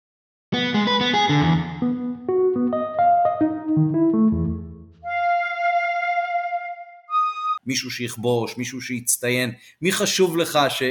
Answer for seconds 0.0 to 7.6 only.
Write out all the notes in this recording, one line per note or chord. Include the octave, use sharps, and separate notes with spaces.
B3
G#3
B4
B3
G#4
D3
E2
B3
F#4
B3
D#5
F5
D#5
D#4
D#3
E4
A3
E2
F5
D#6